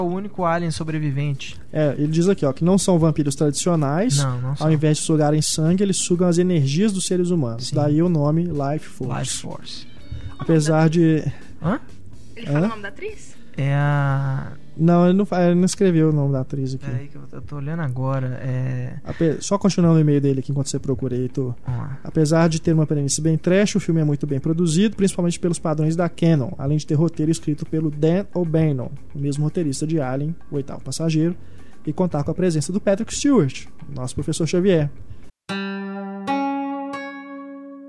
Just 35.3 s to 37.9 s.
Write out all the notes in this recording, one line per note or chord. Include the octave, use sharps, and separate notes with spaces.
G3
C#4
C#5